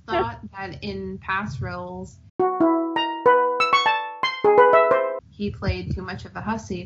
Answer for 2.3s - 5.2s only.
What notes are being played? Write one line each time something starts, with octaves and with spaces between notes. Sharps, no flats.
F#4
E4
A#5
B4
E6
C#6
A5
C6
G#4
B4
E5
C5